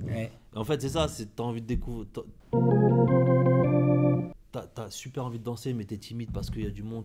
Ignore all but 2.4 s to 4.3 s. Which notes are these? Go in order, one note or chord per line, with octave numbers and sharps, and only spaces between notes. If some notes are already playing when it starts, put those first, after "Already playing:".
C3 F3 A#3 A#4
G#3 G#4
A#3 A#4
C3 F3 C4 C5
C4 C5
C4 C5
C3 F3 D4 D5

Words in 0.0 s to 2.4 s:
Ouais. En fait, c'est ça, c'est t'as envie de découvrir, t'as-